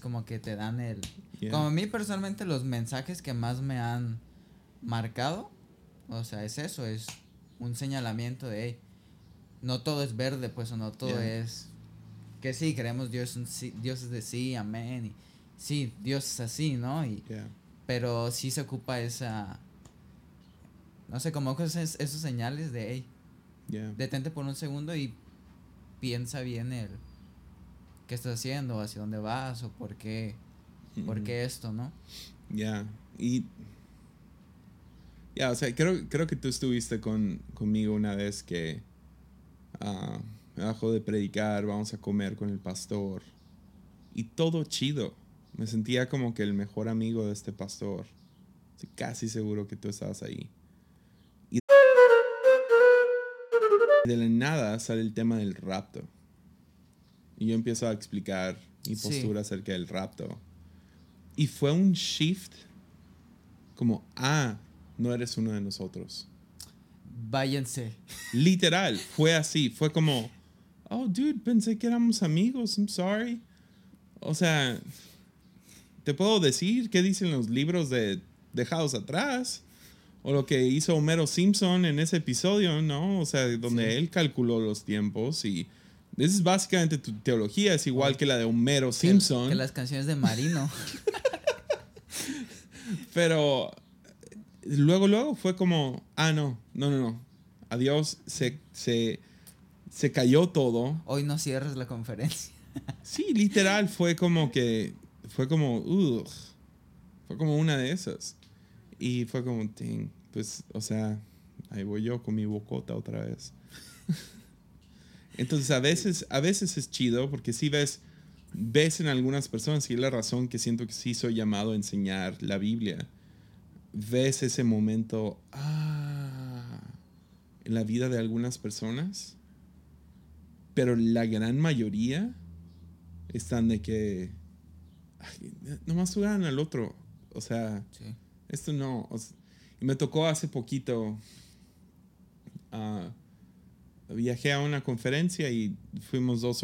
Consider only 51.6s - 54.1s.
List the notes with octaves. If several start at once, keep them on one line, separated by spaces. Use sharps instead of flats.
C#5
C5
B4
A#4
C5
A#4
B4
A#4
A4
G#4
A#4
D5